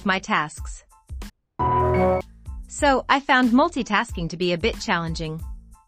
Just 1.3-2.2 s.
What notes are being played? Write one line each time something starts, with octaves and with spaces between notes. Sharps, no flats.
E1 F#4 B5
D#5
F#3 C#7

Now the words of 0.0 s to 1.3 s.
my tasks.